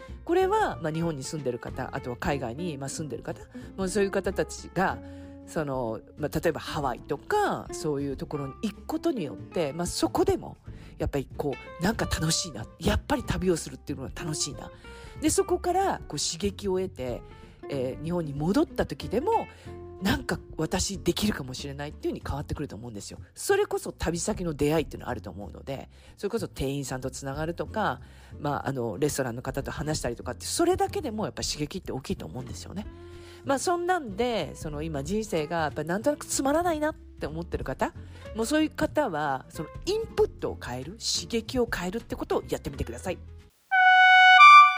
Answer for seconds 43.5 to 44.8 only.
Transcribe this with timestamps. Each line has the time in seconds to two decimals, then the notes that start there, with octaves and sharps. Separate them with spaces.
43.74 F#5
44.39 D6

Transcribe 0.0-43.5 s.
これは、まあ日本に住んでる方、あとは海外にまあ住んでる方、もうそういう方たちが、その、まあ、例えばハワイとか、そういうところに行くことによって、まあ、そこでも、やっぱりこう、なんか楽しいな。やっぱり旅をするっていうのは楽しいな。で、そこから、こう、刺激を得て、えー、日本に戻った時でも、なんか私できるかもしれないっていう風に変わってくると思うんですよ。それこそ旅先の出会いっていうのはあると思うので、それこそ店員さんとつながるとか、まあ、あの、レストランの方と話したりとかって、それだけでもやっぱ刺激って大きいと思うんですよね。まあ、そんなんで、その今人生がやっぱなんとなくつまらないなって思ってる方、もうそういう方は、そのインプットを変える、刺激を変えるってことをやってみてください。